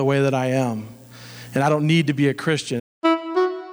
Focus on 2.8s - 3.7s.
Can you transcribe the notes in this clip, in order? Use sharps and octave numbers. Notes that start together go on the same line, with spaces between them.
E4
F#4